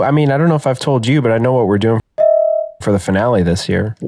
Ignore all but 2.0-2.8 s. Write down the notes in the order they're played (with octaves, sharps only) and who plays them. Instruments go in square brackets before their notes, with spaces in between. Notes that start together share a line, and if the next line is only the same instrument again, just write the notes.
[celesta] D#5 E5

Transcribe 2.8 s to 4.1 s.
for the finale this year.